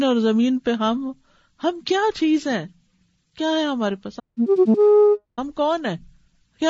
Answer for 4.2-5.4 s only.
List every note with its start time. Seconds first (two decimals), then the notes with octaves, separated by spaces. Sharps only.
4.38 A#3
4.47 G4
4.57 F#4
4.67 A3
4.76 G#4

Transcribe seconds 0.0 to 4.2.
اور زمین پہ ہم ہم کیا چیز ہے کیا ہے ہمارے پاس؟